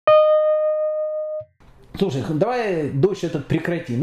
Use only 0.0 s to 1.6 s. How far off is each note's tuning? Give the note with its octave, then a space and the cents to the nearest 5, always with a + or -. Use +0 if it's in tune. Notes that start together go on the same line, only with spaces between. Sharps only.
D#5 -20